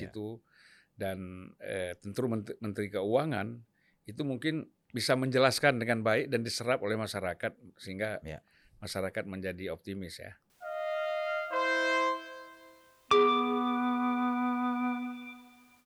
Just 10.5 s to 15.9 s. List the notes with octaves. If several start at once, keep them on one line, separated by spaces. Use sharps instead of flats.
D#5 F5
E4 C5
B3 G#4 D6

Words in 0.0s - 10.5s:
situ dan eh, tentu Ment- Menteri Keuangan itu mungkin bisa menjelaskan dengan baik dan diserap oleh masyarakat sehingga Ya. masyarakat menjadi optimis ya.